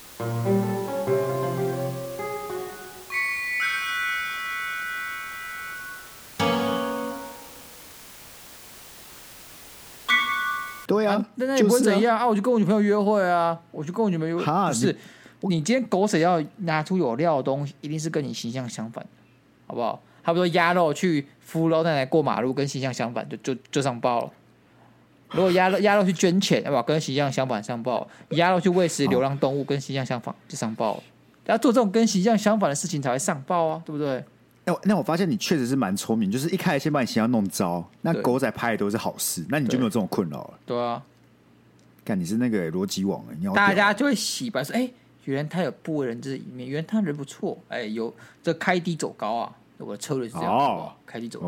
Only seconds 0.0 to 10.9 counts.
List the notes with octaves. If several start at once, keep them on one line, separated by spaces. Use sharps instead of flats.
A#2
G3
A4
C#4
C3
F4
F3
G4
C#5
G#4
F#4
C#6 B6 C#7
E6 F#6 G6 C#7
A#3 B3 C#4 C#5
C#6 D6 F#6 B6 C#7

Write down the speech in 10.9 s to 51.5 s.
对啊，那那也不会怎样啊，啊，我就跟我女朋友约会啊，我就跟我女朋友约会，不是你，你今天狗屎要拿出有料的东西，一定是跟你形象相反的，好不好？差不多鸭肉去扶老奶奶过马路，跟形象相反，就就就上报了。如果鸭肉鸭肉去捐钱，要不跟形象相反上报；鸭肉去喂食流浪动物，跟形象相反就上报。要做这种跟形象相反的事情才会上报啊，对不对？那那我发现你确实是蛮聪明，就是一开始先把你形象弄糟，那狗仔拍的都是好事，那你就没有这种困扰了。对啊，看你是那个逻辑网你要大家就会洗白说：哎、欸，原来他有不为人知的一面，原来他人不错。哎、欸，有这开低走高啊，我的策略是这样哦，开低走高。